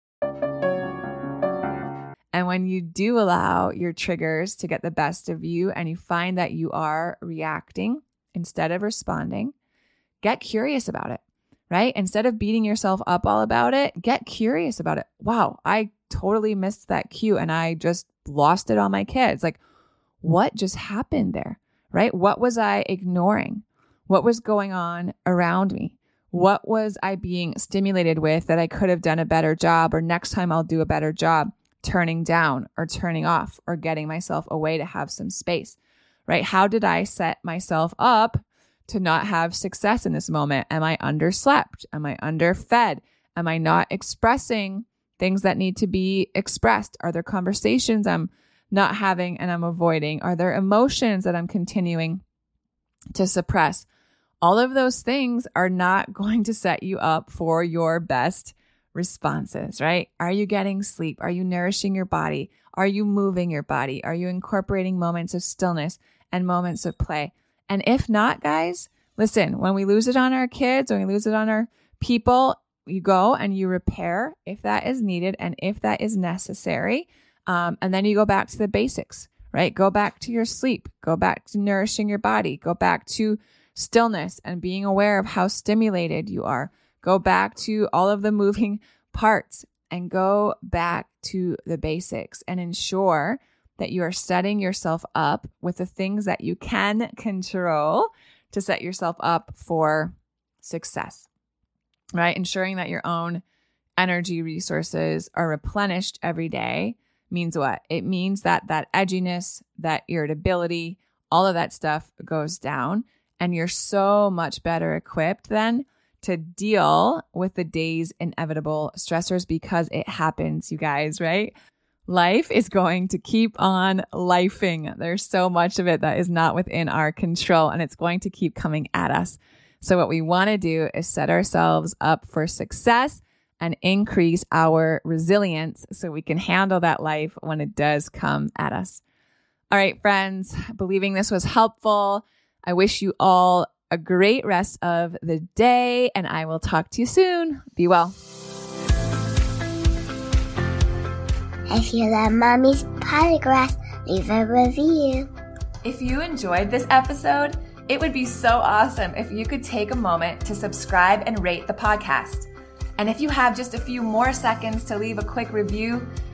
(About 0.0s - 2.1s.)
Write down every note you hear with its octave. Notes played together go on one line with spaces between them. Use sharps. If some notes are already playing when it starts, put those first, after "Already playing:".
C#2 D5
C#3 D5
F#3 C#5
C#2
C#2
C#3
F#3 D5
C#2
C#2